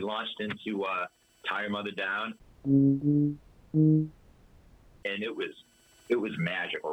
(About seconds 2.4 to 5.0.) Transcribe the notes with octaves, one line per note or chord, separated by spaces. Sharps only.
C#3
D3
D#3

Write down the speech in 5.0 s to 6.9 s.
and it was it was magical